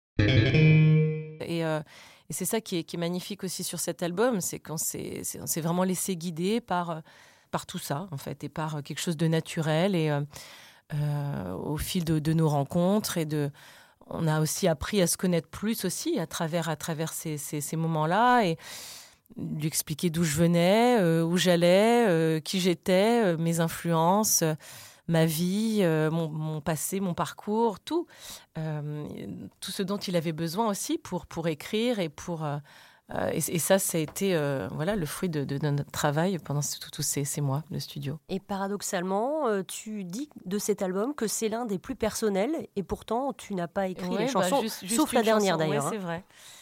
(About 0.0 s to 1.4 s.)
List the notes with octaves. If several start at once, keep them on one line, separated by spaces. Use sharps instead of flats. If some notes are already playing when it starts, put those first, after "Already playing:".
G#2
C3
A2
C3
D#3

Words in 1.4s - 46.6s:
Et, et c'est ça qui est, qui est, magnifique aussi sur cet album, c'est qu'on s'est, vraiment laissé guider par par tout ça en fait et par quelque chose de naturel et euh, au fil de, de, nos rencontres et de on a aussi appris à se connaître plus aussi à travers à travers ces, ces, ces moments-là et lui expliquer d'où je venais, euh, où j'allais, euh, qui j'étais, euh, mes influences, euh, ma vie, mon, mon, passé, mon parcours, tout, tout ce dont il avait besoin aussi pour pour écrire et pour euh, et, et, ça, ça a été euh, voilà, le fruit de, de, de, notre travail pendant tous ces, ces, mois de studio. Et paradoxalement, euh, tu dis de cet album que c'est l'un des plus personnels et pourtant tu n'as pas écrit ouais, les chansons, bah, juste, juste sauf la dernière d'ailleurs. Ouais, c'est vrai.